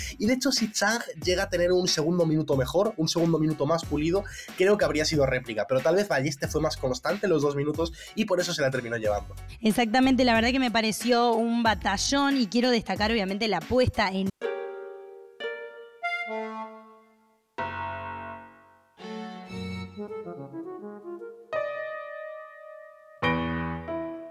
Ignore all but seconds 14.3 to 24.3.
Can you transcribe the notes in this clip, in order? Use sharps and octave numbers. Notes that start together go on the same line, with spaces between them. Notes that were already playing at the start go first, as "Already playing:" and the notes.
G4 G#4 A#4 C#5
A#4 D5
F5
A3
F#1
F#3 A3 F#4 A4
F#2 A#2 A#4 E6 C#7
G#3
A4
F3
C#3
E4
F#4
G#3
F4
A#4
D5 D#5
E2 B4 C#6 A#6 D7 G7
E4